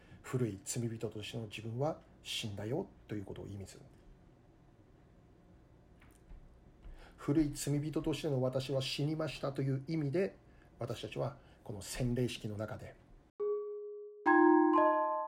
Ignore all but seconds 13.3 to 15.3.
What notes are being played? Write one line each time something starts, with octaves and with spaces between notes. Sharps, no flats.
G#4
D#4 F4 G5 A#5 C6 G#6
D#5 A5 C6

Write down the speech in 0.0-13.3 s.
古い罪人としての自分は死んだよということを意味する。古い罪人としての私は死にましたという意味で私たちはこの洗礼式の中で、